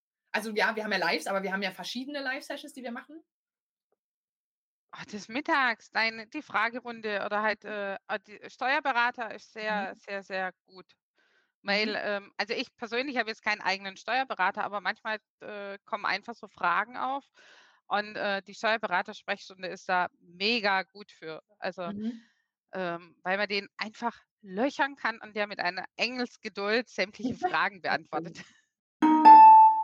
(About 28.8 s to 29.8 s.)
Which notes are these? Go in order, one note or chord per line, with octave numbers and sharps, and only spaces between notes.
D#4
A5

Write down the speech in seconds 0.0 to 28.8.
Also ja, wir haben ja Lives, aber wir haben ja verschiedene Live-Sessions, die wir machen. Ach, das mittags, deine, die Fragerunde oder halt äh, ah, die Steuerberater ist sehr, mhm. sehr, sehr gut. Weil, mhm. ähm, also ich persönlich habe jetzt keinen eigenen Steuerberater, aber manchmal äh, kommen einfach so Fragen auf. Und äh, die Steuerberater-Sprechstunde ist da mega gut für. Also, mhm. ähm, weil man den einfach löchern kann und der mit einer Engelsgeduld sämtliche Fragen beantwortet.